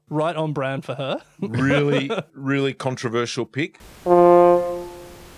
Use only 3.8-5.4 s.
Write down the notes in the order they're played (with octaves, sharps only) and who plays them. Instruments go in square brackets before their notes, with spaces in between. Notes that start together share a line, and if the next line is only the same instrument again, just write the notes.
[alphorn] F3